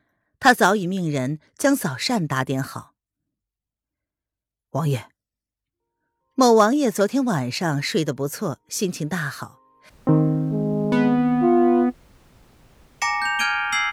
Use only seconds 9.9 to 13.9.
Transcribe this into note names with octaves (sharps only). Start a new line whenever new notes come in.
D#3 C4
G#3
B3
F4
G#5 A#5 D6 A#6 C#7 E7
G6 F7
G#5 F6 G#6 D7 D#7 G7
E6 G#6 C7 F#7